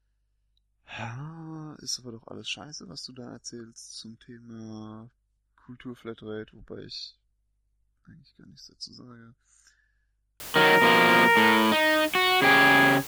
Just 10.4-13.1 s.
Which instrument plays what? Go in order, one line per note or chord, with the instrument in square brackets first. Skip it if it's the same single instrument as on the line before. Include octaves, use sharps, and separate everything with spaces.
[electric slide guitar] D#3 F#3 [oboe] A#4
[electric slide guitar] B2 F3 A#3
A2
D#4
F#4
[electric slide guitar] C#3 G4 [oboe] G#4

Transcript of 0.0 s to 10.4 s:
ja, ist aber doch alles scheiße, was du da erzählst zum Thema Kulturflatrate, wobei ich eigentlich gar nichts dazu sage.